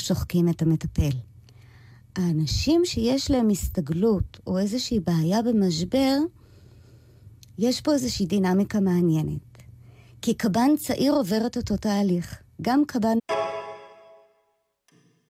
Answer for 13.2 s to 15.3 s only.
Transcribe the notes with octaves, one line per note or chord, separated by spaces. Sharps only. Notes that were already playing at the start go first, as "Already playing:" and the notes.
E4 G#4 C#5 E5 G#5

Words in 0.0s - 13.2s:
שוחקים את המטפל. האנשים שיש להם הסתגלות או איזושהי בעיה במשבר, יש פה איזושהי דינמיקה מעניינת. כי קב"ן צעיר עובר את אותו תהליך. גם קב"ן